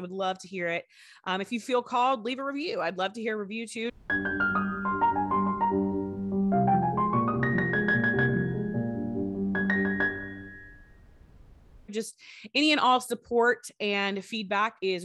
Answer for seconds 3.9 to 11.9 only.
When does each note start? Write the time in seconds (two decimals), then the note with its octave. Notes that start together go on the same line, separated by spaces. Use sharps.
4.10 G2 G#6
4.25 G6
4.30 G2
4.40 F6
4.50 G3 D#6
4.71 G3
4.85 C6
4.91 G2
5.01 A#5
5.11 G2
5.16 G#5
5.31 G3 C6
5.46 C6
5.51 G3
5.61 A#5
5.71 G2
5.92 G2
6.12 G3
6.32 G3
6.52 C2 F5
6.67 G5
6.72 F3
6.82 G#5
6.93 G#3 C6
7.13 A#2 C#6
7.28 D#6
7.33 C2
7.43 A#6
7.53 F3
7.58 A#6
7.73 G#3 G#6
7.88 G#6
7.93 A#2
8.04 G#6
8.13 C2
8.19 G#6
8.34 F3
8.54 G#3
8.74 A#2
8.94 G2
9.15 G2
9.35 G3
9.54 G3 G#6
9.70 A#6
9.75 G2
9.85 G#6
9.95 G2
10.00 G#6